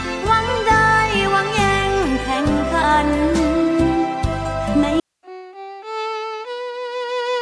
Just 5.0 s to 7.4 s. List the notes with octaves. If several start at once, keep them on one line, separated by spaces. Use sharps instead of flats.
F#4
G4
A4
B4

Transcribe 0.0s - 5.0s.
หวังได้หวังแย่งแข่งขันใน